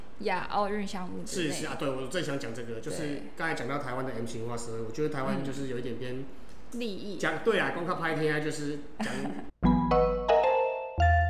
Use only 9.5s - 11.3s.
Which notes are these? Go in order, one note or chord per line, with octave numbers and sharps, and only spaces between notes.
G1 E3 F#3 B3 G#5 B5
B4 D#5 F#5 C#6 E6
A#4 D#5 E5 F#5 G#5 A#5
C5 A5 E7
E2 F5 A6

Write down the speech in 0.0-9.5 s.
亚奥运项目。是是啊，对我最想讲这个，就是刚才讲到台湾的 M 型化社会，我觉得台湾就是有一点偏 利益。讲对啊，光靠拍天啊，就是讲